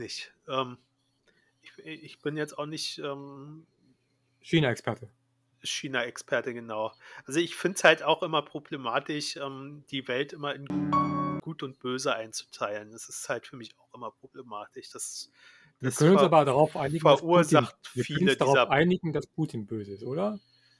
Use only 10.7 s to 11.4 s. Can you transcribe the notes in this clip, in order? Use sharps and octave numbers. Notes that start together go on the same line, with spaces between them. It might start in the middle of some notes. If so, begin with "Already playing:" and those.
Already playing: F#2 D3
C#6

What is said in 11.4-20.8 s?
Gut und Böse einzuteilen. Das ist halt für mich auch immer problematisch. Das, wir können uns aber darauf einigen, verursacht dass Putin, wir viele uns darauf einigen, dass Putin böse ist, oder?